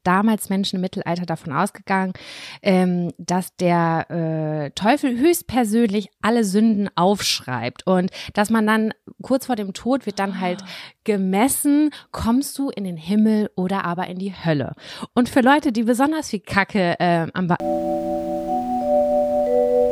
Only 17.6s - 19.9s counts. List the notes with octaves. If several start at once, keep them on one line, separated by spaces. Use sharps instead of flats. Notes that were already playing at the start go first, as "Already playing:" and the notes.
Already playing: F#3 B3 E4 D5 F#5
B3 F#4 F#5
D5
B4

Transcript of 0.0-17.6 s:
damals Menschen im Mittelalter davon ausgegangen, ähm, dass der äh, Teufel höchstpersönlich alle Sünden aufschreibt und dass man dann kurz vor dem Tod wird dann halt gemessen, kommst du in den Himmel oder aber in die Hölle. Und für Leute, die besonders viel Kacke äh, am,